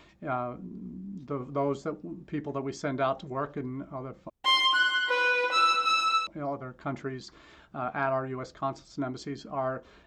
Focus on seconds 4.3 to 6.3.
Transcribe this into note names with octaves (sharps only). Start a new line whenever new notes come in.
C6
F#6
B4
E6
E6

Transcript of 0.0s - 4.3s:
uh, the, those that people that we send out to work in other